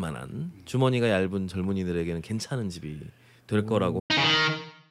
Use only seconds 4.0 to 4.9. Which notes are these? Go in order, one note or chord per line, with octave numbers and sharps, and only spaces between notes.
D#4
C#3
D#3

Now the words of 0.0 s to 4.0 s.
만한 주머니가 얇은 젊은이들에게는 괜찮은 집이 될 거라고